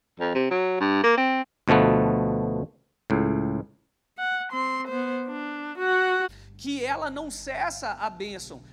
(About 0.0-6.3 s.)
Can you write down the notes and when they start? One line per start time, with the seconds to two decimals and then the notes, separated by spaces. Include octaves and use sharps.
0.20 F2
0.35 C3
0.51 F#3
0.80 G2
1.03 A#3
1.17 C4
1.68 D2 B2 F3 A3 B3
3.10 C#2 A2
4.18 F#5
4.52 C4 C6
4.88 B3 C5
5.27 D4
5.78 F#4 F#5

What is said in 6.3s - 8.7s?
que ela não cessa a bênção.